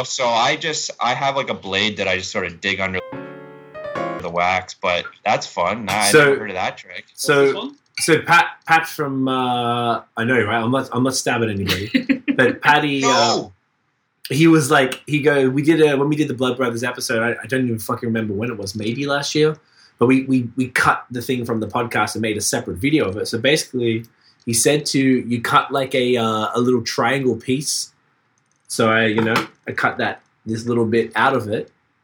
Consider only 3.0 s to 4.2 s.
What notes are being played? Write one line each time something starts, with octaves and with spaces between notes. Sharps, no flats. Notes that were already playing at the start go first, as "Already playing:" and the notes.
Already playing: C5
D3 F#3 A3 C#4
D#5
D5
E3 G#3 C4 F4 C#5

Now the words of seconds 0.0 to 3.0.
So I just I have like a blade that I just sort of dig under